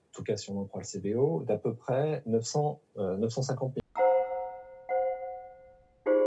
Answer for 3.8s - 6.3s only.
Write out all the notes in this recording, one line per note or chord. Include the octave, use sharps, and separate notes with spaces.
C5 F#5 A#5 E6
C5 F#5
D#4 F4 G4 G#4 C5 D5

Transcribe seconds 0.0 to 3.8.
en tout cas si on en prend le CBO, d'à peu près 900, 950 euh,